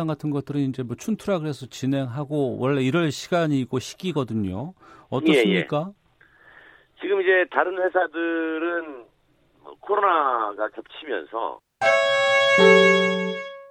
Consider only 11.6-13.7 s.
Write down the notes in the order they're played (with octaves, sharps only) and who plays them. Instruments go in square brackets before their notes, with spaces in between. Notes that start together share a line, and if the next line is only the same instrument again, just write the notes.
[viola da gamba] C#5 [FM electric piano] E5 G5
[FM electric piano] F#3 G4 A4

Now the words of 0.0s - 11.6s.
같은 것들은 이제 뭐 춘투라 그래서 진행하고 원래 이럴 시간이고 시기거든요. 어떻습니까? 지금 이제 다른 회사들은 뭐 코로나가 겹치면서